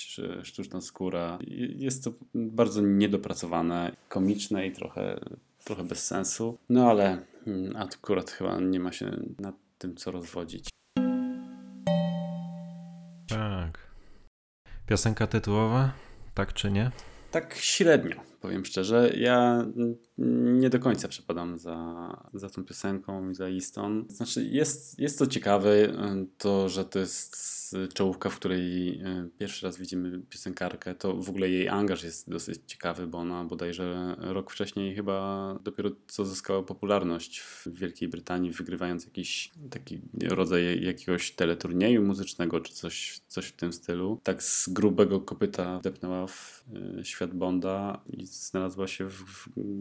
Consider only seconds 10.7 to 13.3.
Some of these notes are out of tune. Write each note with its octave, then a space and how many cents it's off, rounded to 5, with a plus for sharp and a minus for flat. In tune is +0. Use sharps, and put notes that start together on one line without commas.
G3 -15 B3 +45 C5 -40
F3 -35 D5 +0 G5 +0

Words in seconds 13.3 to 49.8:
Tak. Piosenka tytułowa, tak czy nie? Tak średnio, powiem szczerze. Ja nie do końca przepadam za, za tą piosenką i za Easton. Znaczy, jest, jest to ciekawe, y, to, że to jest czołówka, w której y, pierwszy raz widzimy piosenkarkę. To w ogóle jej angaż jest dosyć ciekawy, bo ona bodajże rok wcześniej chyba dopiero co zyskała popularność w Wielkiej Brytanii, wygrywając jakiś taki rodzaj jakiegoś teleturnieju muzycznego, czy coś, coś w tym stylu. Tak z grubego kopyta depnęła w y, świat Bonda i znalazła się w, w